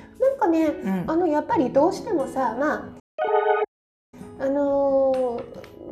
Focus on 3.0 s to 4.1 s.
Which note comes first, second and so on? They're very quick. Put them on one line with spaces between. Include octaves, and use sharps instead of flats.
D#5 F#5 A4 G#4